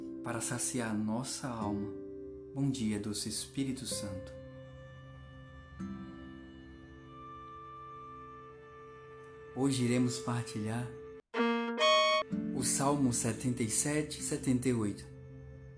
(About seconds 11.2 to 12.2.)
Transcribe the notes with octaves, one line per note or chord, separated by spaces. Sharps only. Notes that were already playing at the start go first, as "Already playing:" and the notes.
A#3
D#5 C#6